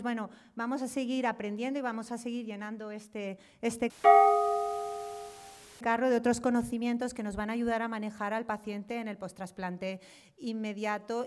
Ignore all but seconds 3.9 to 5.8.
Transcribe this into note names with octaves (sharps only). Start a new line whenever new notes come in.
G#4 F5 G5 D#6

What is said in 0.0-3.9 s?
bueno, vamos a seguir aprendiendo y vamos a seguir llenando este, este